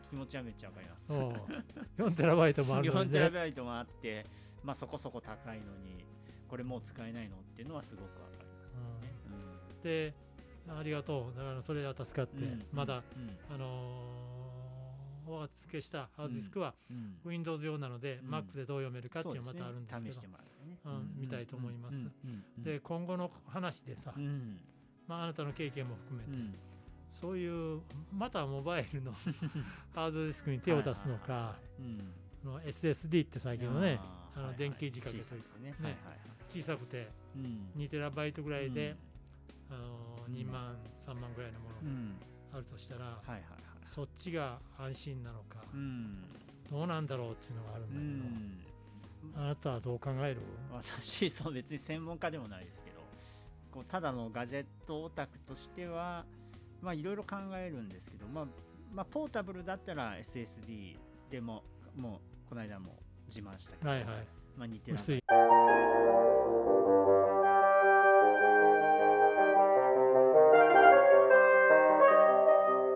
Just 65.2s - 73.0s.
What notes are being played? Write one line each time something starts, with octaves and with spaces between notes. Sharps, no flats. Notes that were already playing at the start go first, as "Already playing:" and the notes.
A#2 G5
A#2 A#5
C2 G#5
A#2
G3
C2
A#2
G2
G2
G2
G3
G3 G5
G3
G3
G3
G#2
G#2
D#3
D#3
G#2
D#3
G3
G3
C3
C3
C3
D#3
D#3 F5
G5
F5
C2 G5
F5
C3 C#5
C3
G3 C5
G3
D#3
G3
C#5
G3 D#5
C3
G3 D#5
C3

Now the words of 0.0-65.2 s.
気持ちはめっちゃ分かります。そう。4テラバイトもあるの4テラにねバイトもあって、まあ、そこそこ高いのにこれもう使えないのっていうのはすごく分かりますよね。でありがとう。だからそれは助かって、うんまだ、うん。あのー お預けしたハードディスクはうん、Windows 用なので、うん。Mac でどう読めるかっていうのがまたあるんですけど試してもらうね、うん見たいと思います。うんうん。で今後の話でさ、うん。まあ、あなたの経験も含めて、うんそういうまたモバイルのハードディスクに手を出すのか SSD って最近のねあの電気磁気小さくてねねはいはいはい。小さくてうん。2テラバイトぐらいで、あのうん2万3万ぐらいのものうん。があるとしたら、はいはいはいそっちが安心なのか、うん。どうなんだろうっていうのがあるうんだけど、あなたはどう考える？私そう別に専門家でもないですけどこうただのガジェットオタクとしてはまあいろいろ考えるんですけど、まあ、まあポータブルだったら SSD でももうこの間も自慢したけど、はいはい。まあ、2テラバイトね。